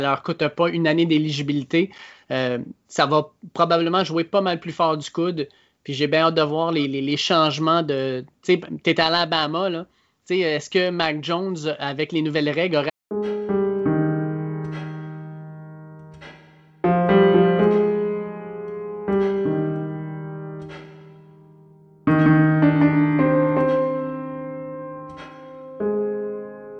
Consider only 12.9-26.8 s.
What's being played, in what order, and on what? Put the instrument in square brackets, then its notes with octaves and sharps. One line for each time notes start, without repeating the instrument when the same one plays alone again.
[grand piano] G#3
G3
D#3
F3
G3
F3
G#3
G3
D#3
D#3
D#3
D4
D4
C4
C4
G#3